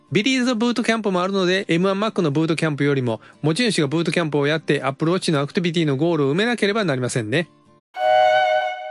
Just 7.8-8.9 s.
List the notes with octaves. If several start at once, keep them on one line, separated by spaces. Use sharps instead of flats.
D#5 F#5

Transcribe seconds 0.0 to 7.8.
ビリーズブートキャンプもあるので、M1Mac のブートキャンプよりも、持ち主がブートキャンプをやって Apple Watch のアクティビティのゴールを埋めなければなりませんね。